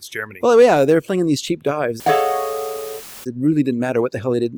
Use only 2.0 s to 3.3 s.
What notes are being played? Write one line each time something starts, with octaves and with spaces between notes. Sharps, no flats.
G#4 A4 C#5 D#5 F5 F#5